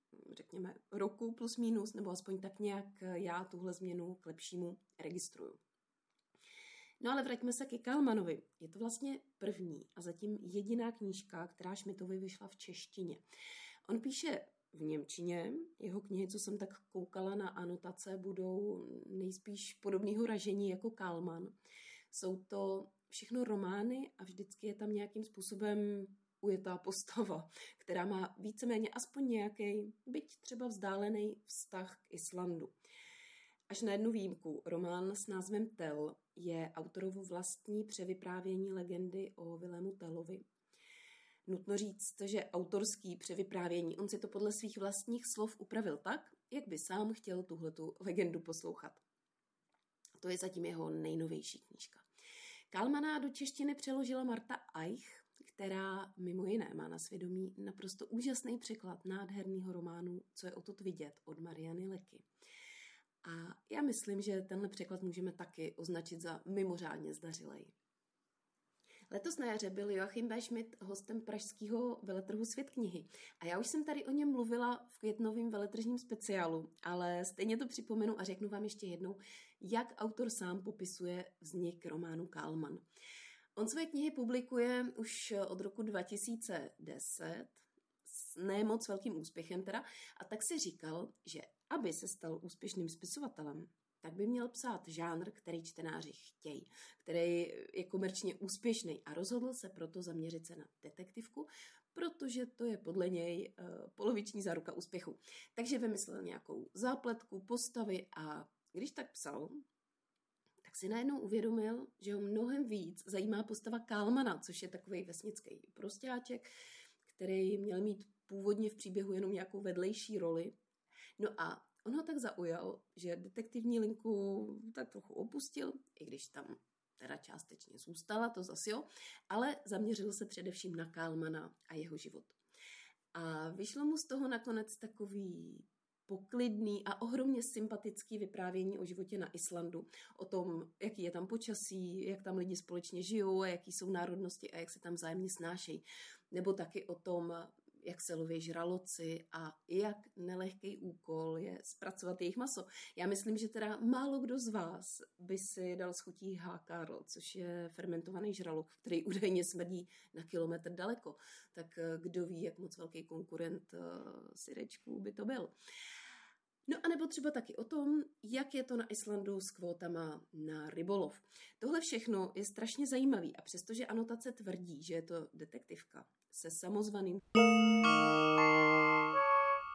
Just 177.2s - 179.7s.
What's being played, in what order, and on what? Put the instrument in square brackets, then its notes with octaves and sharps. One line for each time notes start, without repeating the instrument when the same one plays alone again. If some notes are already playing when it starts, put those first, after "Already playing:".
[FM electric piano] A3 A#4 F5 [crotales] D#6 C#7 E7
[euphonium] D#3 [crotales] C#6 D6 F6
[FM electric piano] A5 [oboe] C6 [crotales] C#6
[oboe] C#5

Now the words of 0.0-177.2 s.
řekněme, roku plus minus, nebo aspoň tak nějak já tuhle změnu k lepšímu registruju. No ale vraťme se ke Kalmanovi. Je to vlastně první a zatím jediná knížka, která Šmitovi vyšla v češtině. On píše v Němčině. Jeho knihy, co jsem tak koukala na anotace, budou nejspíš podobného ražení jako Kalman. Jsou to všechno romány a vždycky je tam nějakým způsobem ujetá postava, která má víceméně aspoň nějaký, byť třeba vzdálený vztah k Islandu. Až na jednu výjimku, román s názvem Tel je autorovu vlastní převyprávění legendy o Vilému Telovi. Nutno říct, že autorský převyprávění, on si to podle svých vlastních slov upravil tak, jak by sám chtěl tuhletu legendu poslouchat. To je zatím jeho nejnovější knížka. Kalmaná do češtiny přeložila Marta Eich, která mimo jiné má na svědomí naprosto úžasný překlad nádherného románu Co je o to vidět od Mariany Leky. A já myslím, že tenhle překlad můžeme taky označit za mimořádně zdařilej. Letos na jaře byl Joachim B. Schmidt hostem pražského veletrhu Svět knihy. A já už jsem tady o něm mluvila v květnovém veletržním speciálu, ale stejně to připomenu a řeknu vám ještě jednou, jak autor sám popisuje vznik románu Kalman. On své knihy publikuje už od roku 2010, s ne moc velkým úspěchem teda, a tak si říkal, že aby se stal úspěšným spisovatelem, tak by měl psát žánr, který čtenáři chtějí, který je komerčně úspěšný a rozhodl se proto zaměřit se na detektivku, protože to je podle něj uh, poloviční záruka úspěchu. Takže vymyslel nějakou zápletku, postavy a když tak psal, tak si najednou uvědomil, že ho mnohem víc zajímá postava Kálmana, což je takový vesnický prostáček, který měl mít původně v příběhu jenom nějakou vedlejší roli. No a on ho tak zaujal, že detektivní linku tak trochu opustil, i když tam teda částečně zůstala, to zase jo, ale zaměřil se především na Kálmana a jeho život. A vyšlo mu z toho nakonec takový poklidný a ohromně sympatický vyprávění o životě na Islandu, o tom, jaký je tam počasí, jak tam lidi společně žijou jaký jsou národnosti a jak se tam vzájemně snášejí. Nebo taky o tom, jak se loví žraloci a jak nelehký úkol je zpracovat jejich maso. Já myslím, že teda málo kdo z vás by si dal schutí hákarl, což je fermentovaný žralok, který údajně smrdí na kilometr daleko. Tak eh, kdo ví, jak moc velký konkurent uh, syrečků by to byl. No a nebo třeba taky o tom, jak je to na Islandu s kvótama na rybolov. Tohle všechno je strašně zajímavý a přestože anotace tvrdí, že je to detektivka se samozvaným